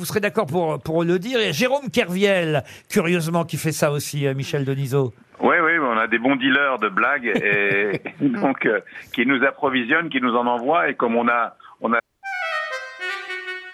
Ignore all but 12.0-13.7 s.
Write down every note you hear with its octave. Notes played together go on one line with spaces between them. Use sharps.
G5
F#5
E5
D#5
C5
F#4
G4
F#4
F#4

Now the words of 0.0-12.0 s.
serez d'accord pour, pour le dire, et Jérôme Kerviel, curieusement, qui fait ça aussi, euh, Michel Denisot. Oui, oui, on a des bons dealers de blagues et donc euh, qui nous approvisionnent, qui nous en envoient et comme on a on a